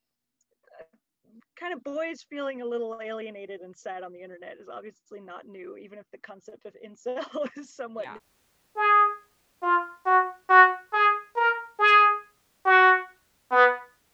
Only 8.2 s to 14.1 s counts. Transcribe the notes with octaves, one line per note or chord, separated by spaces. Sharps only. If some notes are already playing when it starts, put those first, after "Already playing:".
G#4
F4
F#4
F#4
G#4
A#4
G#4
F#4
B3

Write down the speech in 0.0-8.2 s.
uh, kind of boys feeling a little alienated and sad on the internet is obviously not new, even if the concept of incel is somewhat Yeah.